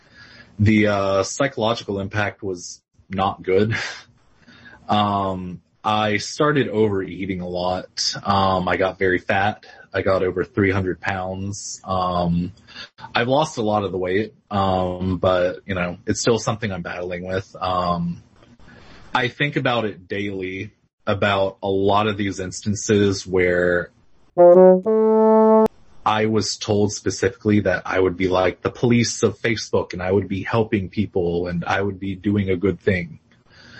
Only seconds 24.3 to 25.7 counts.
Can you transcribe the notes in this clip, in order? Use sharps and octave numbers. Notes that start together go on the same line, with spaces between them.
F3
F#3
A3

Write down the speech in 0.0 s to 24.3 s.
The uh, psychological impact was not good. um, I started overeating a lot. Um, I got very fat. I got over 300 pounds. Um, I've lost a lot of the weight, um, but you know, it's still something I'm battling with. Um, I think about it daily about a lot of these instances where